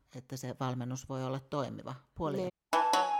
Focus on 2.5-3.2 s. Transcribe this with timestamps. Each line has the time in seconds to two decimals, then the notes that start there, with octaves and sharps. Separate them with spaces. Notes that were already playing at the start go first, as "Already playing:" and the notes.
2.73 E3 A5
2.93 F#3
3.03 G#5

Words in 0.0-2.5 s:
että se valmennus voi olla toimiva puoli niin.